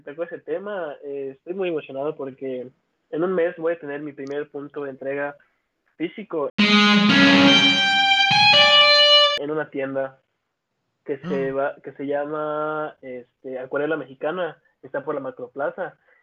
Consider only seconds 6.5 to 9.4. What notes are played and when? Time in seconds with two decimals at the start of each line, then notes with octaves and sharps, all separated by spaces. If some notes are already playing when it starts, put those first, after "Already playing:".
6.59 G#3
7.10 G2 C#4
7.48 G5
8.32 G#5
8.54 D5